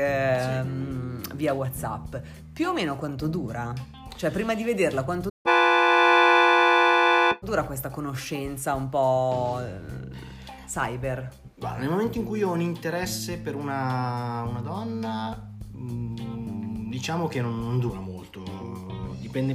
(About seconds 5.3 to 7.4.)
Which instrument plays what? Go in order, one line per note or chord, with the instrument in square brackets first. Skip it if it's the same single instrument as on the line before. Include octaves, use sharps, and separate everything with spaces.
[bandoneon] F4 B4 G#5 A5 D6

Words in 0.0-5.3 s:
eh, sì. via WhatsApp. Più o meno quanto dura? Cioè, prima di vederla, quanto